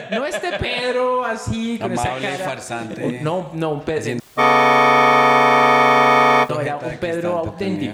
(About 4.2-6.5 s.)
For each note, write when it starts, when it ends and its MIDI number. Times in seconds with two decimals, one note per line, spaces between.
4.38 6.43 49
4.38 6.43 59
4.38 6.43 69
4.38 6.43 75
4.38 6.43 85
4.38 6.43 86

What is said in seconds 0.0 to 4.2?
no este Pedro así, con Amable, esa cara. farsante. No, no, un Pedro.